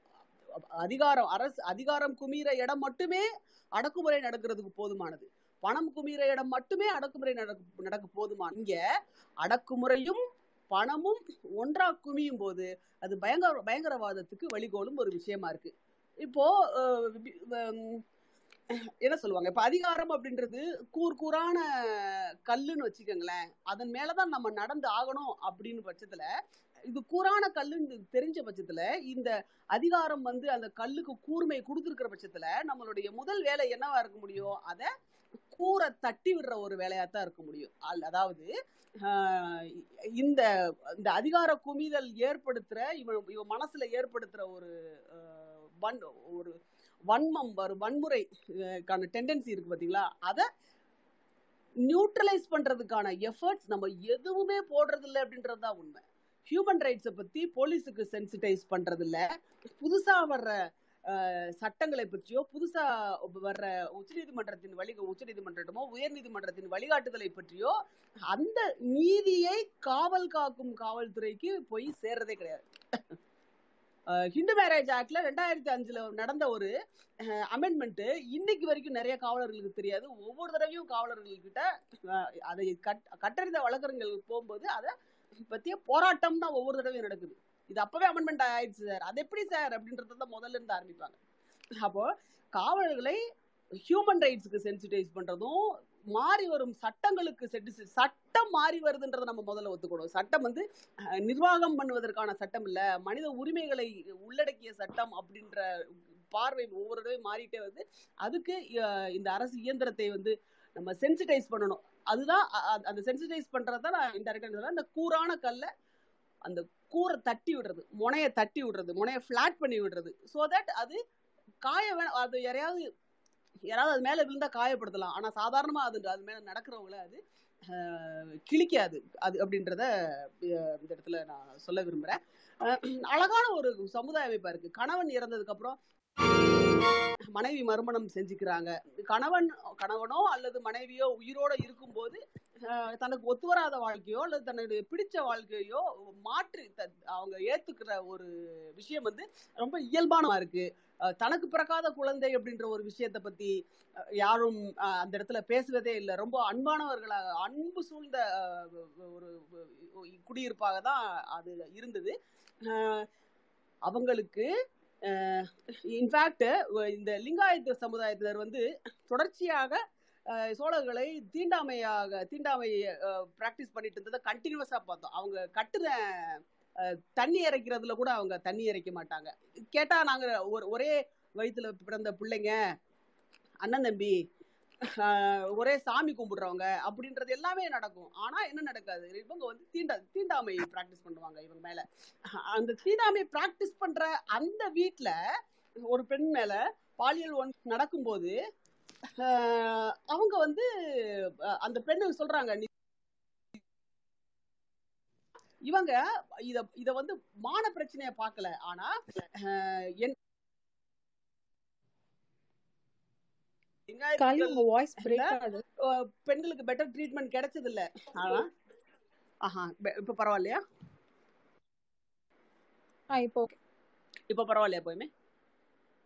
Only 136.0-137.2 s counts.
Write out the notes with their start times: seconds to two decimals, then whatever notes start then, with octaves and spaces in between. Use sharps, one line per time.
136.20 E2 A2 F#3 A#3 D6 F6
136.80 A#4 F5 C#6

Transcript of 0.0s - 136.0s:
அதிகாரம் அரசு அதிகாரம் குமிற இடம் மட்டுமே அடக்குமுறை நடக்கிறதுக்கு போதுமானது. பணம் குமிற இடம் மட்டுமே அடக்குமுறை நடக்க நடக்க போதுமான இங்க அடக்குமுறையும் பணமும் ஒன்றா குமியும் போது அது பயங்கர பயங்கரவாதத்துக்கு வழிகோலும் ஒரு விஷயமா இருக்கு. இப்போ என்ன சொல்லுவாங்க? இப்ப அதிகாரம் அப்படின்றது கூர் கூரான கல்லுன்னு வச்சுக்கோங்களேன். அதன் மேலதான் நம்ம நடந்து ஆகணும் அப்படின்னு பட்சத்துல இது கூரான கல்லுன்னு தெரிஞ்ச பட்சத்துல இந்த அதிகாரம் வந்து அந்த கல்லுக்கு கூர்மை கொடுத்துருக்கிற பட்சத்துல நம்மளுடைய முதல் வேலை என்னவா இருக்க முடியும்? அதை கூரை தட்டி விடுற ஒரு வேலையா தான் இருக்க முடியும். அதாவது இந்த இந்த அதிகார குமிதல் ஏற்படுத்துற இவன் இவன் மனசுல ஏற்படுத்துற ஒரு வன் ஒரு வன்மம் ஒரு வன்முறைக்கான டெண்டன்சி இருக்கு பாத்தீங்களா? அதை நியூட்ரலைஸ் பண்றதுக்கான எஃபர்ட்ஸ் நம்ம எதுவுமே போடுறது இல்லை அப்படின்றது தான் உண்மை. ஹியூமன் ரைட்ஸை பத்தி போலீஸுக்கு சென்சிட்டைஸ் பண்றது இல்லை புதுசா வர்ற சட்டங்களை பற்றியோ புதுசா வர்ற உச்சநீதிமன்றத்தின் வழி உச்சநீதிமன்றமோ உயர்நீதிமன்றத்தின் வழிகாட்டுதலை பற்றியோ அந்த நீதியை காவல் காக்கும் காவல்துறைக்கு போய் சேர்றதே கிடையாது. ஹிந்து மேரேஜ் ஆக்ட்ல ரெண்டாயிரத்தி அஞ்சுல நடந்த ஒரு அமெண்ட்மெண்ட் இன்னைக்கு வரைக்கும் நிறைய காவலர்களுக்கு தெரியாது. ஒவ்வொரு தடவையும் காவலர்கள்கிட்ட அஹ், அதை கட் கட்டறிந்த வழக்கறிஞர்கள் போகும்போது அதை பத்திய போராட்டம் தான் ஒவ்வொரு தடவையும் நடக்குது. இது அப்பவே அமெண்ட்மெண்ட் ஆயிடுச்சு சார். அது எப்படி சார்? அப்படின்றத தான் முதல்ல இருந்து ஆரம்பிப்பாங்க. அப்போ காவலர்களை ஹியூமன் ரைட்ஸ்க்கு சென்சிடைஸ் பண்றதும் மாறி வரும் சட்டங்களுக்கு செட்டு சட்டம் மாறி வருதுன்றதை நம்ம முதல்ல ஒத்துக்கணும். சட்டம் வந்து நிர்வாகம் பண்ணுவதற்கான சட்டம் இல்ல மனித உரிமைகளை உள்ளடக்கிய சட்டம் அப்படின்ற பார்வை ஒவ்வொரு தடவையும் மாறிட்டே வந்து அதுக்கு இந்த அரசு இயந்திரத்தை வந்து நம்ம சென்சிடைஸ் பண்ணணும். அதுதான் அந்த சென்சிடைஸ் பண்றதுதான் நான் இன்டெரக்டா சொல்றேன். அந்த கூரான கல்ல அந்த கூரை தட்டி விடுறது முனையை தட்டி விடுறது முனையை ஃப்ளாட் பண்ணி விடுறது. ஸோ தட் அது காய வே அது யாரையாவது யாராவது அது மேலே விழுந்தா காயப்படுத்தலாம். ஆனால் சாதாரணமாக அது அது மேலே நடக்கிறவங்கள அது கிழிக்காது. அது அப்படின்றத இந்த இடத்துல நான் சொல்ல விரும்புகிறேன் அழகான ஒரு சமுதாய அமைப்பாக இருக்குது கணவன் இறந்ததுக்கப்புறம்